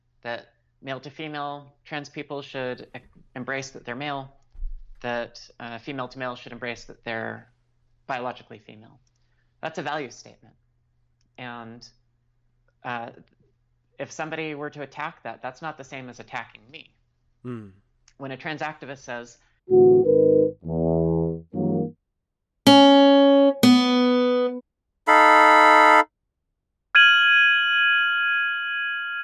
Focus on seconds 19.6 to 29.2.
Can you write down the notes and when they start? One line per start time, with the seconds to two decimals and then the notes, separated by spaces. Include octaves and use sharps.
19.71 D2 A2 C3 E3 F#4
20.04 G#1 D#4 A#4 B4
20.65 E2
21.55 G2 E3 F#3 G#3 A#3
22.67 C#4
23.63 B3
25.08 D#4 A4 F5 B5
26.95 F6 G#6 D#7 F#7